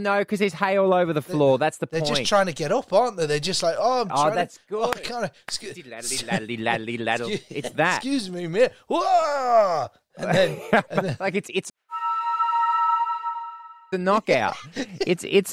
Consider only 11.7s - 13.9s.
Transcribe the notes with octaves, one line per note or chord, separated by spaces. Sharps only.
A#5 E6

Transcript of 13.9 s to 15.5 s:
a knockout. it's it's